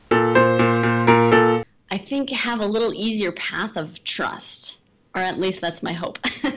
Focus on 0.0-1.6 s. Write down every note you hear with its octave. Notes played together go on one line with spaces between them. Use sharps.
A#2 A4
A#2 C5
A#2
A#2
A#2 A#4
A#2 A4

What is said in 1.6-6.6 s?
I think have a little easier path of trust, or at least that's my hope.